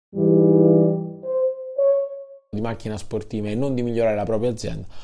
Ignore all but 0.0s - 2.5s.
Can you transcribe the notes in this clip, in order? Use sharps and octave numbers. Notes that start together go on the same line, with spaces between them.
G#2 E3 G3
C5
C#5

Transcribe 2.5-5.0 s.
di macchina sportiva e non di migliorare la propria azienda,